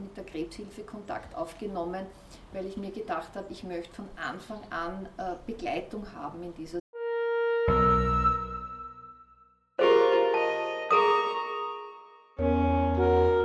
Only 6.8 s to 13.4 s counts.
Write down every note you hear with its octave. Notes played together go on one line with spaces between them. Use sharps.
A#4
B1 E6
F4 G4 G#4 A#4 C5
D#5 A5
G#4 A#4 A#5 C#6 D#6
E2 B3 C#4 A#4 C#5
F#4 A#4 F#5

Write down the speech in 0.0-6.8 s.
mit der Krebshilfe Kontakt aufgenommen, weil ich mir gedacht habe, ich möchte von Anfang an äh, Begleitung haben in dieser